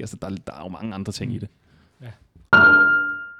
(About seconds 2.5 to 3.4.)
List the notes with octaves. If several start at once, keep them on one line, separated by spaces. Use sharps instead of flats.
F6